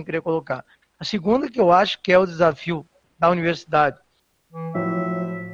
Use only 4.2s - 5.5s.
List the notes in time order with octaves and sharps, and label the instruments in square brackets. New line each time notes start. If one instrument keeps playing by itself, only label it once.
[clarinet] E3
[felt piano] A2 F#3 [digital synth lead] F3 [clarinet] E5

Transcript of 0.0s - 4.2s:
que eu queria colocar. A segunda que eu acho que é o desafio da universidade,